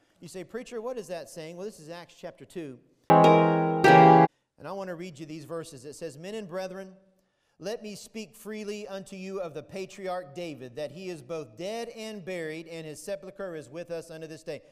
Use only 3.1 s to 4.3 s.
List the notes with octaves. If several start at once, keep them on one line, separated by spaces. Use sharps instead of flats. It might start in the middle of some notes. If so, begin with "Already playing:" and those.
Already playing: E3 G#3 C4 C#5
A#4
C#3 E3 A#3 G4